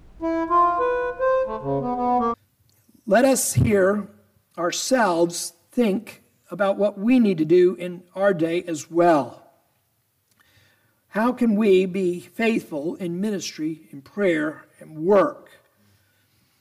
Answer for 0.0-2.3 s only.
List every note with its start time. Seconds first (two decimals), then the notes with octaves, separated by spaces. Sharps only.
0.22 E4
0.50 F4
0.79 B4
1.20 C5
1.46 A3
1.62 C#3
1.80 B3
1.95 B3
2.19 A#3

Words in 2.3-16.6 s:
let us here ourselves think about what we need to do in our day as well. How can we be faithful in ministry, in prayer, and work?